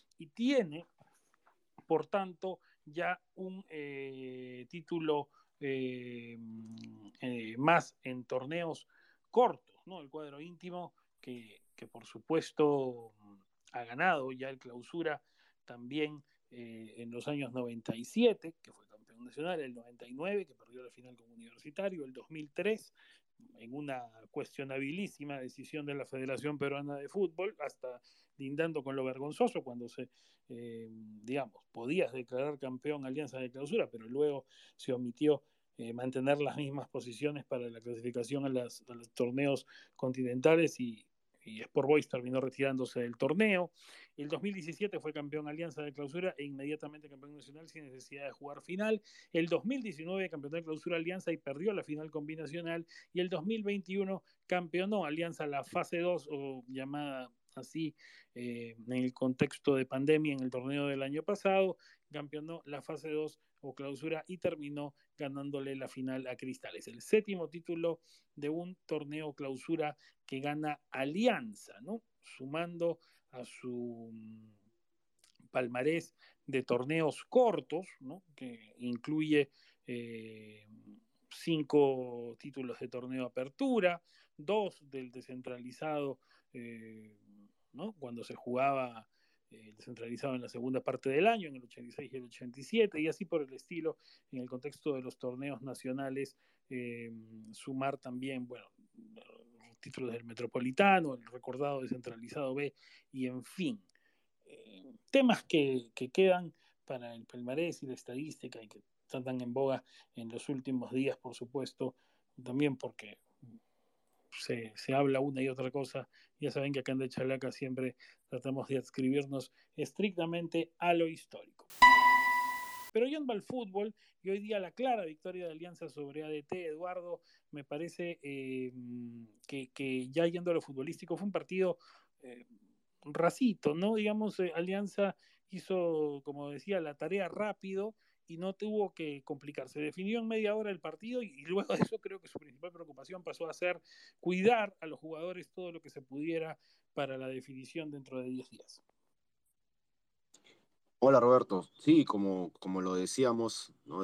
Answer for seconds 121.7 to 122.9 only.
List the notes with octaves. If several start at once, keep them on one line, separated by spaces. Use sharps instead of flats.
B5